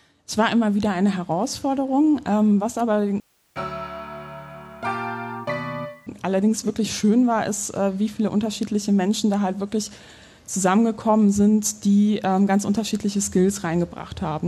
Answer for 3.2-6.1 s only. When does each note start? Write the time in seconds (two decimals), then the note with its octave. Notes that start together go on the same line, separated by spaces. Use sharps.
3.56 D2 F#3 E6
4.83 A#2 G4 F5 G5 A5
5.47 D#2 B2 D5 C#6 B6